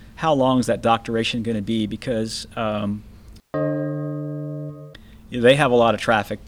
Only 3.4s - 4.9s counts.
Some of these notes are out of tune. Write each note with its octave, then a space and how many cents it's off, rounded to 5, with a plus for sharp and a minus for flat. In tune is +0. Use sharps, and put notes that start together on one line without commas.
D3 +15 C5 +45 D#5 +0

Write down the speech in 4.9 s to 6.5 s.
they have a lot of traffic.